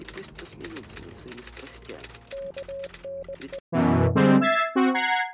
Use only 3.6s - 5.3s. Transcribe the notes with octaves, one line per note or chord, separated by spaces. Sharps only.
F#2 B2 E3
D3 G3 G#3 C4
E5 E6 G#6 A6 C7
C4 F#4
F#5 A#5 G#6 C7